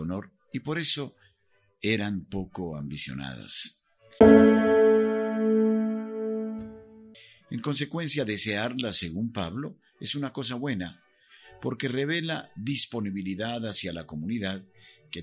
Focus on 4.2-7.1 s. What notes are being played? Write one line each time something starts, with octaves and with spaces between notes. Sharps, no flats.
A3 C#4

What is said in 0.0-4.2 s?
honor y por eso eran poco ambicionadas.